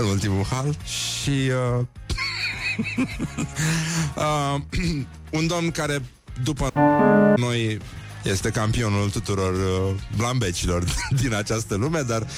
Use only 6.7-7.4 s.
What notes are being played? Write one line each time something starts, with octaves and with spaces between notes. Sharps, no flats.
D3 D4
G#3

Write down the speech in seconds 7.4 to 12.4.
noi este campionul tuturor uh, blambecilor din această lume, dar